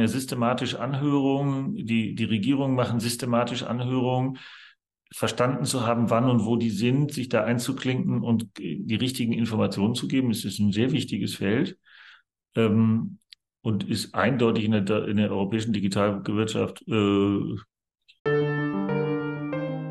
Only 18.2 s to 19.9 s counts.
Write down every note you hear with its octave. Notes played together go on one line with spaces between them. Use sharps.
D3 A4
D3
D4
G3
D3 A#4
D4
D3
D4
D#3 C5
C4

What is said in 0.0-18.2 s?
ja systematisch Anhörungen, die, die Regierungen machen systematisch Anhörungen verstanden zu haben, wann und wo die sind, sich da einzuklinken und die richtigen Informationen zu geben. Es ist ein sehr wichtiges Feld ähm, und ist eindeutig in der, in der europäischen Digitalwirtschaft äh,